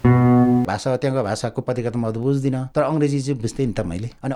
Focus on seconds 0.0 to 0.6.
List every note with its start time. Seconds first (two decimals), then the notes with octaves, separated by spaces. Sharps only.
0.05 B2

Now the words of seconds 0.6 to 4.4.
भाषा त्यहाँको भाषाको पत्रिका त म बुझ्दिनँ। तर अङ्ग्रेजी चाहिँ बुझ्थेँ नि त मैले। अनि